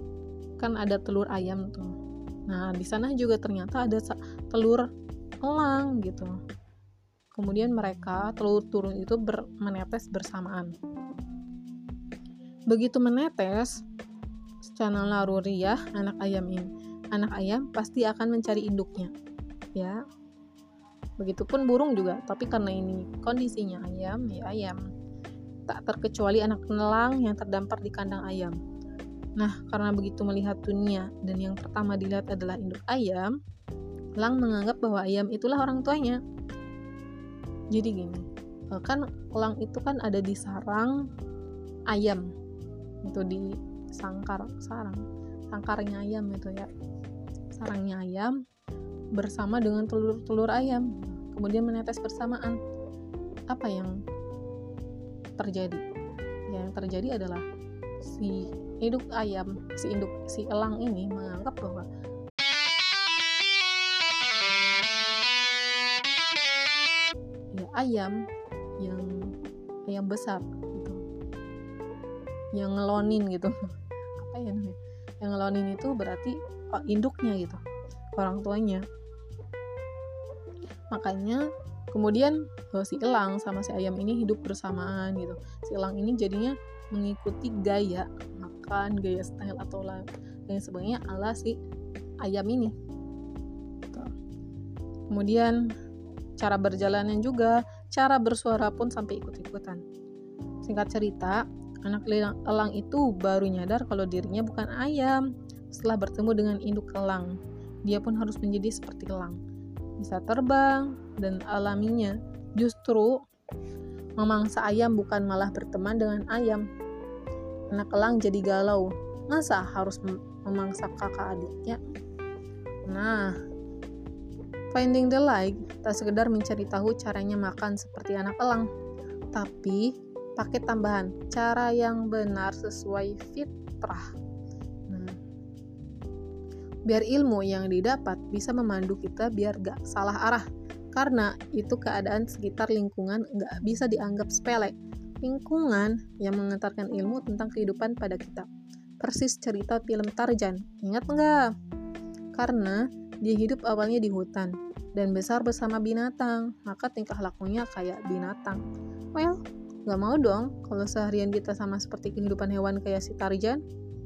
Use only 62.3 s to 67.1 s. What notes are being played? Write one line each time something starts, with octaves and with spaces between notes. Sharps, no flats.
C#4
D4
E4
F#4
G4
E4
E4
G4
F#4
E4
E4
B3
A3
G3
A3
B3
C#4
E4
D4
C#4
D4
E4